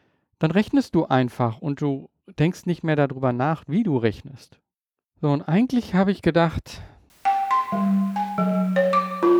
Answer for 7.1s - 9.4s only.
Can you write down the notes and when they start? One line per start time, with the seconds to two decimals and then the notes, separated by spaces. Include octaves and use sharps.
7.25 G5
7.51 C6
7.72 G3
8.16 G#5
8.38 F#3
8.76 C#5
8.93 D6
9.23 F4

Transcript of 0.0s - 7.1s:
dann rechnest du einfach und du denkst nicht mehr darüber nach, wie du rechnest. So, und eigentlich habe ich gedacht,